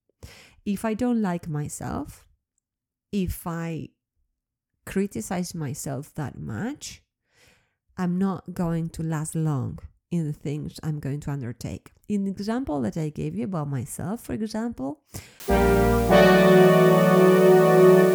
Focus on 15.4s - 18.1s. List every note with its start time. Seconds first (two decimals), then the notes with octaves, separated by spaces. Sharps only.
15.48 A#1 G3 A#3 G4
16.08 E3 F#3 A3 F#4 D5 D#5